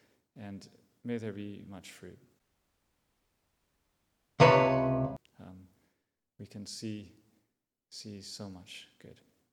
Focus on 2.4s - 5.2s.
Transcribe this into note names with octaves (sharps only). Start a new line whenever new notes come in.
C#2 C3 B4 C#5 A5